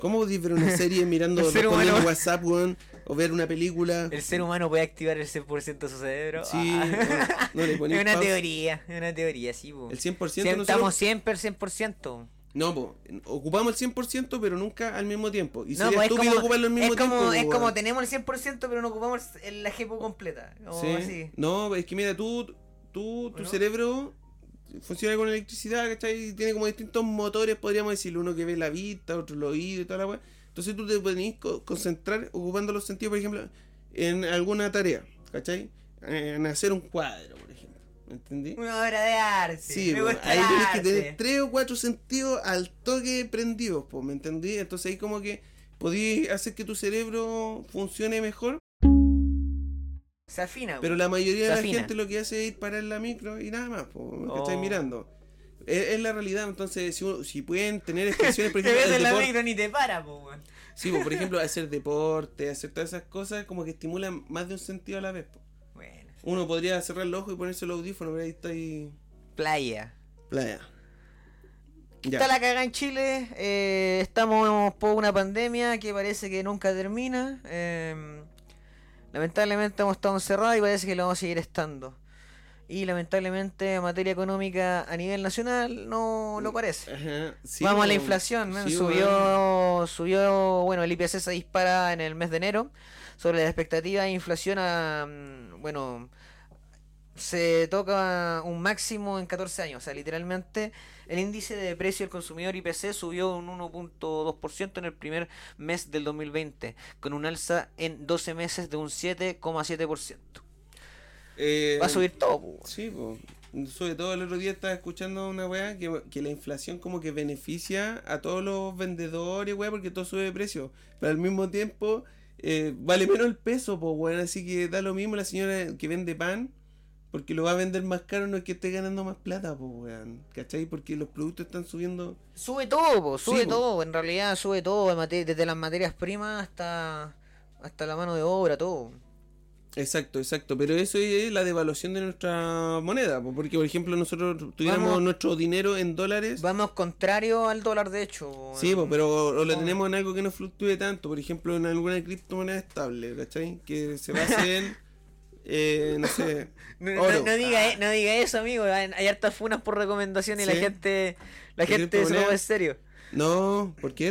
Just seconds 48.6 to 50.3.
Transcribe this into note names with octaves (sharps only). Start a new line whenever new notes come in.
C#2 C#4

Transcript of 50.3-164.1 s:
Se afina. Pero la mayoría de la afina. gente lo que hace es ir parar la micro y nada más, pues, que Oh. estáis mirando. Es, es la realidad, entonces si, si pueden tener expresiones, por Te ejemplo, ves el en la micro ni te para, po, sí, por ejemplo, hacer deporte, hacer todas esas cosas, como que estimulan más de un sentido a la vez. pues. Bueno. Uno podría cerrar los ojos y ponerse el audífono, pero ahí está ahí. Playa. Playa. Ya. Está la caga en Chile. eh, estamos por una pandemia que parece que nunca termina. eh, lamentablemente hemos estado encerrados y parece que lo vamos a seguir estando. Y lamentablemente en materia económica a nivel nacional no lo parece. Ajá, sí, Vamos a la inflación, sí, subió, subió, bueno, el IPC se dispara en el mes de enero. Sobre la expectativa de inflación a, mm, bueno, se toca un máximo en 14 años, o sea, literalmente el índice de precio del consumidor IPC subió un 1.2% en el primer mes del 2020, con un alza en 12 meses de un 7,7%. Eh, Va a subir todo, po. Sí, pues. Sobre todo el otro día estaba escuchando una weá que, que la inflación como que beneficia a todos los vendedores, weá, porque todo sube de precio. Pero al mismo tiempo eh, vale menos el peso, pues weón. Así que da lo mismo la señora que vende pan, porque lo va a vender más caro, no es que esté ganando más plata, pues weón. ¿Cachai? Porque los productos están subiendo. Sube todo, po, sube Sí, po. todo, en realidad sube todo, desde las materias primas hasta, hasta la mano de obra, todo. Exacto, exacto. Pero eso es la devaluación de nuestra moneda, po, porque por ejemplo nosotros tuviéramos Vamos- nuestro dinero en dólares. Vamos contrario al dólar, de hecho. Sí, pues, pero o lo tenemos en algo que no fluctúe tanto, por ejemplo, en alguna criptomoneda estable, ¿cachai? Que se base en, eh, no sé, No, no- oro. no diga, e- no diga eso, amigo. Hay, hartas funas por recomendación y Sí. la gente la ¿De gente se en serio. No, ¿por qué?